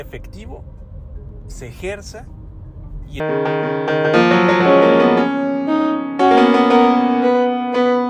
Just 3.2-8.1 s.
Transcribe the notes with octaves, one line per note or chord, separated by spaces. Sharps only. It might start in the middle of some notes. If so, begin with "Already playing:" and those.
Already playing: D#3
C#3
D#3
C#3
D#3
D#3
F3 A#3
F#3
F#3
F#3
G#3 C#4
A#3
B3
C#4
D#4
C#4 F#4
A#3
B3
B3
B3 A#4
B4
B3 B4